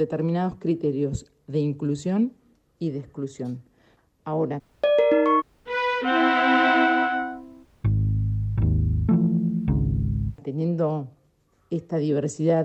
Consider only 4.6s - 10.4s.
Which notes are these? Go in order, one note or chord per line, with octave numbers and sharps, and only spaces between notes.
D5
A#4
D#4
C#6
B4
C4 E4 F#5
G#1
G#1 D#2
E3 F3 A3
G#1 C#2 G#2